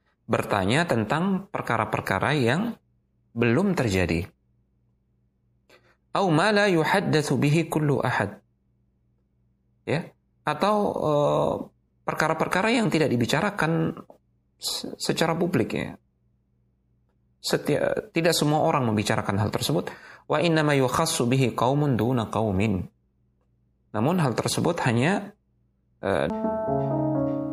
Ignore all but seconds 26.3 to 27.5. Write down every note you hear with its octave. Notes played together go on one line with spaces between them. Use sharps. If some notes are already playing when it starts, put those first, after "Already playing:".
Already playing: A3
A3
C#3
D#4
C#4